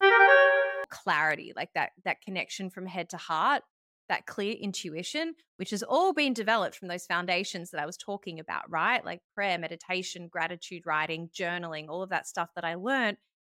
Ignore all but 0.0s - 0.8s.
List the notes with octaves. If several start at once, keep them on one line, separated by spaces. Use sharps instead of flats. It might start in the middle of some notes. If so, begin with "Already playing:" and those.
G4
A#4
G5
C#5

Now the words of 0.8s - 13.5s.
clarity, like that that connection from head to heart, that clear intuition, which has all been developed from those foundations that I was talking about, right? Like prayer, meditation, gratitude writing, journaling, all of that stuff that I learned